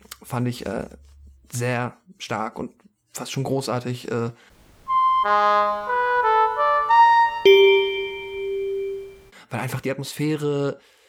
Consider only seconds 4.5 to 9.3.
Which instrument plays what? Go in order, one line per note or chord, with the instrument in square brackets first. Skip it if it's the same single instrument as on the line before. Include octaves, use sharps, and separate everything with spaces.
[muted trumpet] C6
G#3
B4
A4
D5
A#5
[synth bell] G4 D7